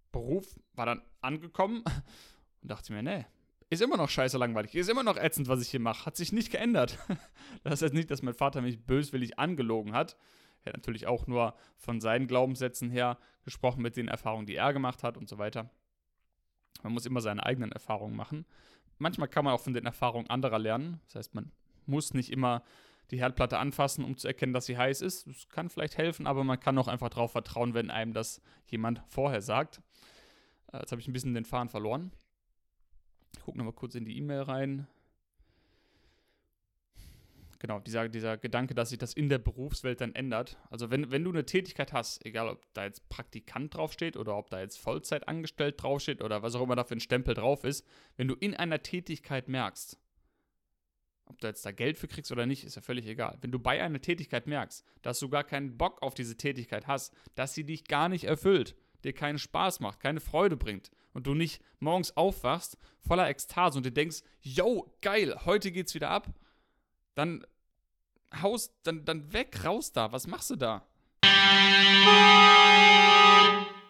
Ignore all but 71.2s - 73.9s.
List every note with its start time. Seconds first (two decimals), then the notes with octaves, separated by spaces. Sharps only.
71.24 G3
72.06 G#4 D#6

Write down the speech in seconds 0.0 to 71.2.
Beruf, war dann angekommen und dachte mir, nee, ist immer noch scheiße langweilig, ist immer noch ätzend, was ich hier mache, hat sich nicht geändert. Das heißt nicht, dass mein Vater mich böswillig angelogen hat. Er hat natürlich auch nur von seinen Glaubenssätzen her gesprochen, mit den Erfahrungen, die er gemacht hat und so weiter. Man muss immer seine eigenen Erfahrungen machen. Manchmal kann man auch von den Erfahrungen anderer lernen. Das heißt, man muss nicht immer die Herdplatte anfassen, um zu erkennen, dass sie heiß ist. Das kann vielleicht helfen, aber man kann auch einfach darauf vertrauen, wenn einem das jemand vorher sagt. Äh, jetzt habe ich ein bisschen den Faden verloren. Ich gucke nochmal kurz in die E-Mail rein. Genau, dieser, dieser Gedanke, dass sich das in der Berufswelt dann ändert. Also wenn, wenn du eine Tätigkeit hast, egal ob da jetzt Praktikant draufsteht oder ob da jetzt Vollzeit angestellt draufsteht oder was auch immer da für ein Stempel drauf ist, wenn du in einer Tätigkeit merkst, ob du jetzt da Geld für kriegst oder nicht, ist ja völlig egal. Wenn du bei einer Tätigkeit merkst, dass du gar keinen Bock auf diese Tätigkeit hast, dass sie dich gar nicht erfüllt, dir keinen Spaß macht, keine Freude bringt und du nicht morgens aufwachst voller Ekstase und dir denkst, yo, geil, heute geht's wieder ab, dann haust, dann, dann weg, raus da, was machst du da?